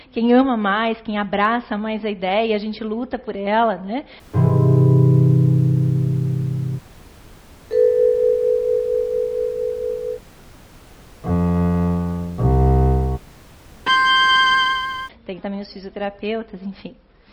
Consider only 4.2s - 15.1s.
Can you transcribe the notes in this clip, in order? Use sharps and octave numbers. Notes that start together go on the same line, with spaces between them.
G#2 C3 E3 G#3
A4 B4
F2
C2
C6 G6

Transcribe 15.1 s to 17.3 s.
Tem também os fisioterapeutas, enfim.